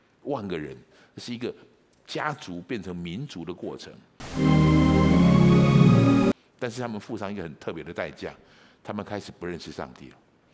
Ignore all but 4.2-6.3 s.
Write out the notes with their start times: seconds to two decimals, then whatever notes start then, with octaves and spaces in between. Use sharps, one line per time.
4.30 D#2 D#3 G3 C4 C6
5.05 D#2 C#3 F3 G#3 C#6
5.42 D#6
5.78 A#2 G3 C#4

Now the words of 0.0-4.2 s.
万个人，这是一个家族变成民族的过程。